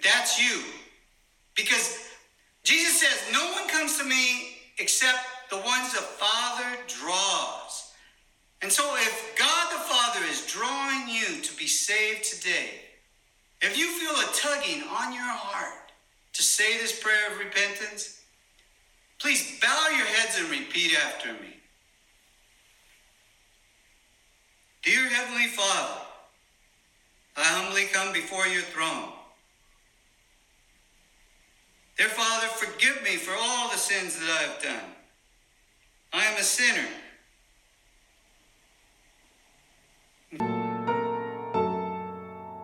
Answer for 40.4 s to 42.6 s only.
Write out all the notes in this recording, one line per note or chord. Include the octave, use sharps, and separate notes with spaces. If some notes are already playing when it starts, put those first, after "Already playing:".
Already playing: A#2 F#3 A3 A4 A5
A#4 A#5
F#2 F#3 A3 A4 A5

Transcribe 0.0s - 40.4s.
that's you. Because Jesus says, No one comes to me except the ones the Father draws. And so, if God the Father is drawing you to be saved today, if you feel a tugging on your heart to say this prayer of repentance, Please bow your heads and repeat after me. Dear Heavenly Father, I humbly come before your throne. Dear Father, forgive me for all the sins that I have done. I am a sinner. And